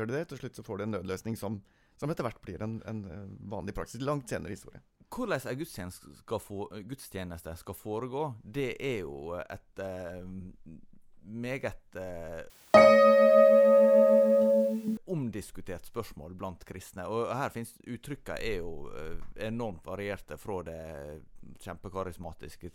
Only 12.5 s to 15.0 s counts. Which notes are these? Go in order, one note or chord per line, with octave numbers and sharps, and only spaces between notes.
A3 C#5 D#5 C#7